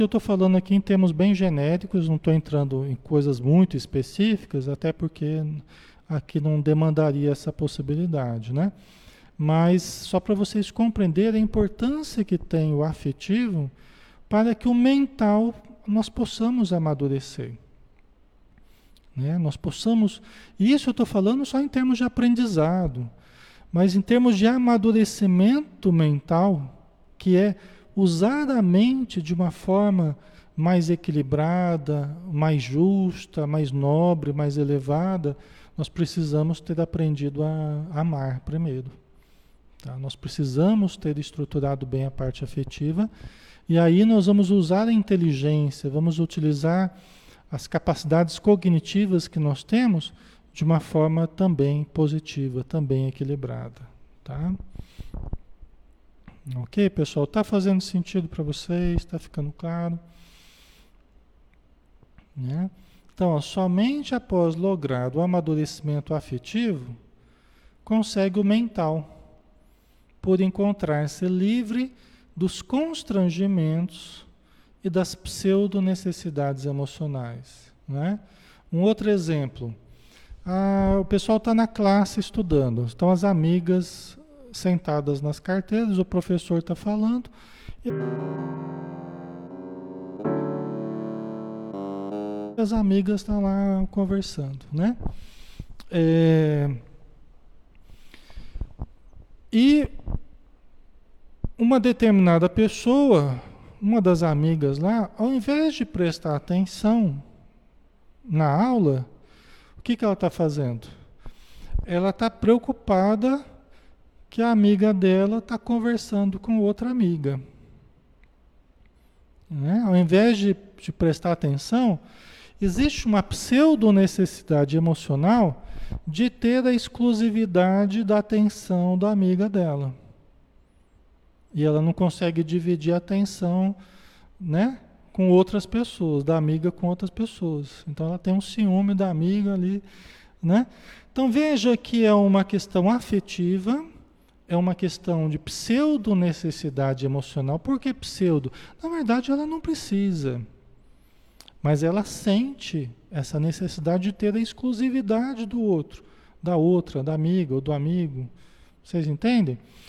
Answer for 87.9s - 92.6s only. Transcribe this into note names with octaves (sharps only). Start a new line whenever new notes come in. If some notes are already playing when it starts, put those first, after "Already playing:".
Already playing: C3 D#3 G3
B2
F#2
F2
F2
F#2
G#2
A2 D3 F#3 A3 C#4 E4
G2
G#2